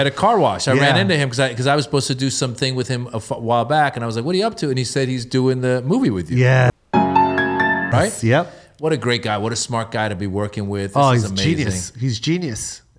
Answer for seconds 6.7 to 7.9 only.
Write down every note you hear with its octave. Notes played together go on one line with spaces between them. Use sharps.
F#2 C#3 F#3 G#5
A5
G#6
A6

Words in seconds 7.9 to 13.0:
Right. Yep. What a great guy. What a smart guy to be working with. This Oh, is he's amazing. genius. He's genius.